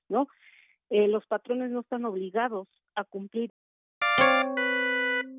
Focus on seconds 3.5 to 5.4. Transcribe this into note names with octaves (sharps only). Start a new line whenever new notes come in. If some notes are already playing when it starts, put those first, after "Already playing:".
D5 F5 D6
C4 C#5
B4